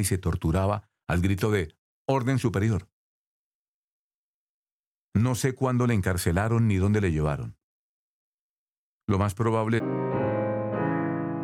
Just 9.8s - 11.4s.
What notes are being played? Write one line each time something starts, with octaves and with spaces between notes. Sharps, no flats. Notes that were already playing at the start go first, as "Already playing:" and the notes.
Already playing: C3 D#3 F#3 C4 D#4
A2 G#3 C4
C#3 E3 G#3